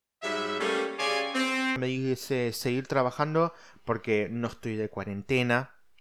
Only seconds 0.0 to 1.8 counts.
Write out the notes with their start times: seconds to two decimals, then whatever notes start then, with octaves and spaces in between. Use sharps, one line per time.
0.23 G#2 F#3 G3 E5
0.60 G3 A3 A#3 C#4
0.98 C#3 C#4 G4 D5 G#5 C6
1.35 C4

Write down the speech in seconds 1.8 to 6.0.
me dice seguir trabajando porque no estoy de cuarentena,